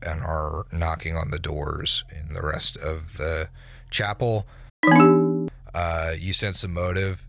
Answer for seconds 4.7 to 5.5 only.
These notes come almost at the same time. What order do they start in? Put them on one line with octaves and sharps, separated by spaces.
D#4 E3 B3 D4 G4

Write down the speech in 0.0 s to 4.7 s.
and are knocking on the doors in the rest of the chapel.